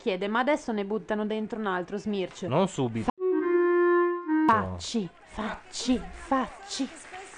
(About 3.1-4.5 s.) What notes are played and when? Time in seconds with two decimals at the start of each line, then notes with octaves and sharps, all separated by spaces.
3.20 F#4
3.32 D#4
3.41 F4
4.26 D#4